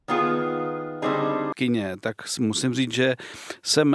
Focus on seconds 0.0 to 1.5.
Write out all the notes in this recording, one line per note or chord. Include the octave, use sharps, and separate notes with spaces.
D#3 B3 F4 G#4
D3 G3 C4 D#4 G#4